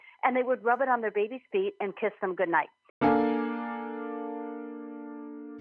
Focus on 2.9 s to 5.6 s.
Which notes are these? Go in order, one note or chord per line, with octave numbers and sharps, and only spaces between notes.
A#3 D4 A4 F5 G#5